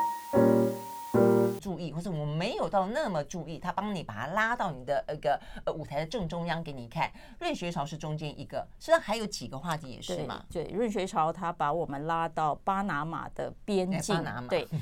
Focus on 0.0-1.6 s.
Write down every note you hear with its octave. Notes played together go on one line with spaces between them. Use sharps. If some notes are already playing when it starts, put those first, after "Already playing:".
Already playing: A#5
A#2 G3 C#4
A#2 G3 A#3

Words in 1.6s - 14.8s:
注意，或者我们没有到那么注意，他帮你把它拉到你的那个呃舞台的正中央给你看。润学潮是中间一个，实际上还有几个话题也是嘛？对，润学潮他把我们拉到巴拿马的边境，哎、对，